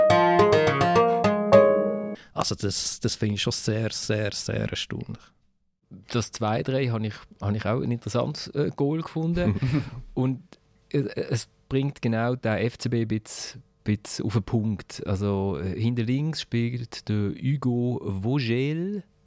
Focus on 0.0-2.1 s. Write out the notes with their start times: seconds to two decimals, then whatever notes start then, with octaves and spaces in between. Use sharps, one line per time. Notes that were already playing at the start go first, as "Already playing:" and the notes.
Already playing: D#5
0.10 F3
0.39 G#3
0.52 D#3
0.67 C#3
0.81 F3
0.96 A#3
1.24 G#3
1.52 G#3 C#5